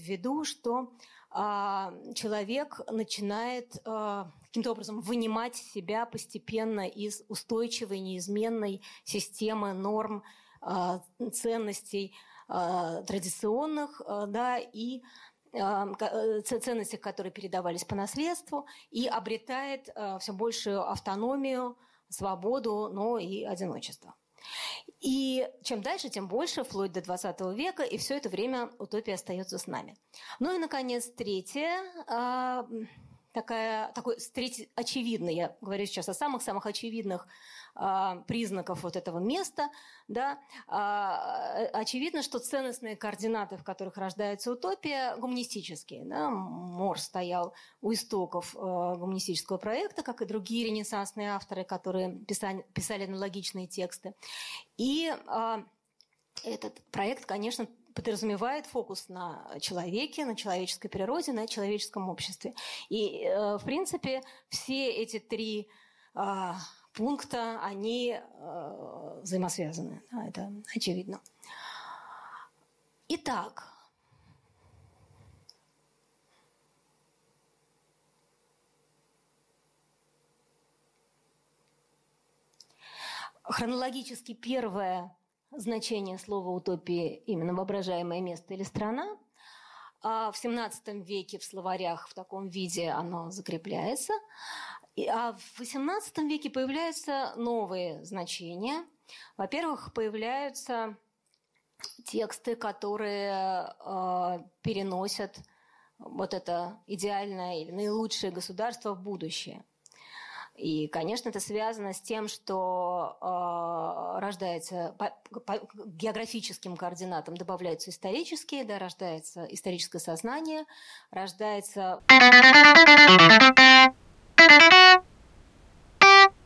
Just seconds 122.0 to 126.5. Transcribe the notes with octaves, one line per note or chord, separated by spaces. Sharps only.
C4
B3
B3
C4
D4
D4
E4
D4
D4
F#3
E3
A3
C4
C4
E4
D4
E4
F#4
G4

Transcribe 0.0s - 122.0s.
виду, что э, человек начинает э, каким-то образом вынимать себя постепенно из устойчивой, неизменной системы норм, ценностей а, традиционных, а, да, и э, ценностей, которые передавались по наследству, и обретает все большую автономию, свободу, но и одиночество. И чем дальше, тем больше, вплоть до 20 века, и все это время утопия остается с нами. Ну и, наконец, третье, такая, такой третий, очевидный, я говорю сейчас о самых-самых очевидных а, признаков вот этого места, да, а, очевидно, что ценностные координаты, в которых рождается утопия, гуманистические. Да. Мор стоял у истоков а, гуманистического проекта, как и другие ренессансные авторы, которые писали, писали аналогичные тексты. И этот проект, конечно, подразумевает фокус на человеке, на человеческой природе, на человеческом обществе. И, э, в принципе, все эти три пункта, они э, взаимосвязаны. Это очевидно. Итак, хронологически первое значение слова утопии именно воображаемое место или страна. А в XVII веке в словарях в таком виде оно закрепляется. А в XVIII веке появляются новые значения. Во-первых, появляются тексты, которые э, переносят вот это идеальное или наилучшее государство в будущее– и, конечно, это связано с тем, что э, рождается по, по географическим координатам добавляются исторические, да, рождается историческое сознание, рождается